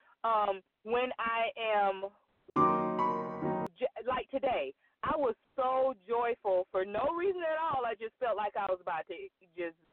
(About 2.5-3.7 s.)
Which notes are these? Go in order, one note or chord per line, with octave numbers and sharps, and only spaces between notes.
D#3 F#3 A#3 D#4 C6 D6
B5 C#6
D#3 F#3 A#3 D#4